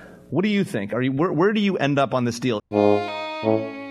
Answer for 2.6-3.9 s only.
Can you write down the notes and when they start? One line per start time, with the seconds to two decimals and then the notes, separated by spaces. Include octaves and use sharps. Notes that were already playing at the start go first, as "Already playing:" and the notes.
2.73 G#2 F4
3.08 D#4
3.43 A2 C#4